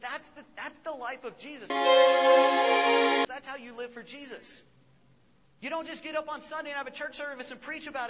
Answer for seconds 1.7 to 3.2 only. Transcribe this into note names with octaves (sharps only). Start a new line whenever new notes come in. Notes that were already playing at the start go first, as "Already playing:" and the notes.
Already playing: C#4 F4 G#4
C5
C5
A#4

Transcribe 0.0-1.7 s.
that's the, that's the life of Jesus.